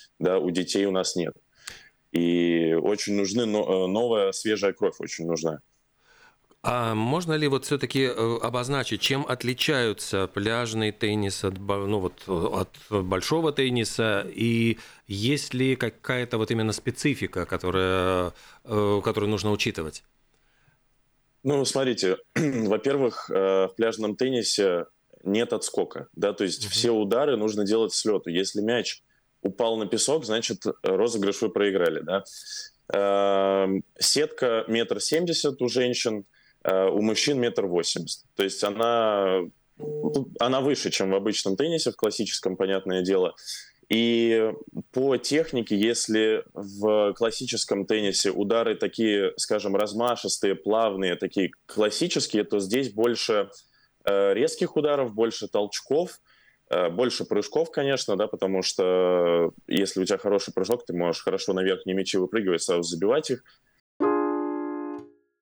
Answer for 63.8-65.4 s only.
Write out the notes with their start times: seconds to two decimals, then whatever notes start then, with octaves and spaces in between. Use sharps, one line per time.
64.00 D4 F4 G#4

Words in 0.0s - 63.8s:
да, у детей у нас нет. И очень нужны э, новая свежая кровь, очень нужна. А можно ли вот все-таки э, обозначить, чем отличаются пляжный теннис от, ну, вот, от большого тенниса, и есть ли какая-то вот именно специфика, которая, э, которую нужно учитывать? Ну, смотрите, во-первых, э, в пляжном теннисе нет отскока, да, то есть mm-hmm. все удары нужно делать с лету. Если мяч упал на песок, значит розыгрыш вы проиграли, да. Сетка метр семьдесят у женщин– Э, у мужчин метр восемьдесят. То есть она, она выше, чем в обычном теннисе, в классическом, понятное дело. И по технике, если в классическом теннисе удары такие, скажем, размашистые, плавные, такие классические, то здесь больше э, резких ударов, больше толчков, э, больше прыжков, конечно, да, потому что если у тебя хороший прыжок, ты можешь хорошо на верхние мячи выпрыгивать, сразу забивать их.